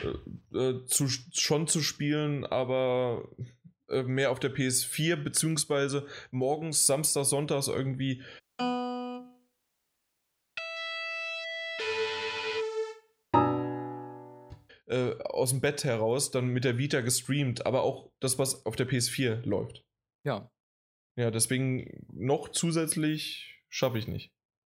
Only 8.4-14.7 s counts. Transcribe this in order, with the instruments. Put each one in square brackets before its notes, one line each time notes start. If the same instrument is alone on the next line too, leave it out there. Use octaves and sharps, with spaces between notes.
[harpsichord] B3
[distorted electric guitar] E5
[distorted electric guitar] D4 B4 [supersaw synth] A4
[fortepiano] B2 D4 G#5 A#5 D#6 E6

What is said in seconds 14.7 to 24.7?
äh, aus dem Bett heraus, dann mit der Vita gestreamt, aber auch das, was auf der PS4 läuft. Ja. Ja, deswegen noch zusätzlich schaffe ich nicht.